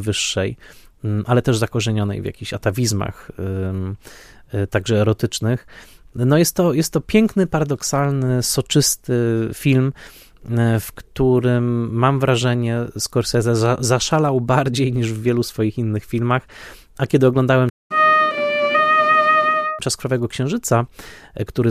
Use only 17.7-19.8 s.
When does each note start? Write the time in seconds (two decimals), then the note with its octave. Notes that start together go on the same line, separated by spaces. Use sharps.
17.93 D#5
18.34 D5
18.74 D#5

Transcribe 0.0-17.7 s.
wyższej, mm, ale też zakorzenionej w jakichś atawizmach, y, także erotycznych. No jest to, jest to piękny, paradoksalny, soczysty film, y, w którym mam wrażenie Scorsese zaszalał bardziej niż w wielu swoich innych filmach. A kiedy oglądałem